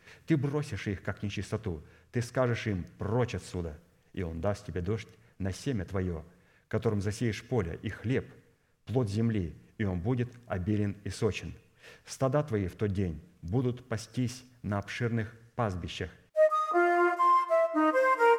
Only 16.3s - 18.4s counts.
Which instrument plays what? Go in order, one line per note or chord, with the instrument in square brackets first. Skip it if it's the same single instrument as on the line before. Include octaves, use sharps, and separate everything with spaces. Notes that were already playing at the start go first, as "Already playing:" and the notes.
[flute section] D#5
D#6
F4
C6
E5
D#4
C5
A#4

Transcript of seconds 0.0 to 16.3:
Ты бросишь их, как нечистоту. Ты скажешь им, прочь отсюда, и он даст тебе дождь на семя твое, которым засеешь поле, и хлеб, плод земли, и он будет обилен и сочен. Стада твои в тот день будут пастись на обширных пастбищах,